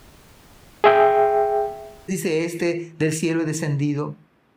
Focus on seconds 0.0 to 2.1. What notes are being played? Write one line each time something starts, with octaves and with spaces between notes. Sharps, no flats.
G#4 E5 G5